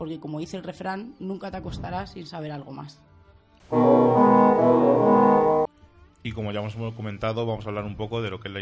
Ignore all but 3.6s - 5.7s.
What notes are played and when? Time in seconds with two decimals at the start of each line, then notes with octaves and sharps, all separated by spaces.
3.71 B2 D#3
3.83 C#3
3.94 D#3
4.14 G#3 B3
4.58 B2 E3
4.70 D#3
4.81 C#3
4.92 D#3
5.01 G#3 B3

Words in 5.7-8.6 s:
Y como ya hemos comentado, vamos a hablar un poco de lo que es la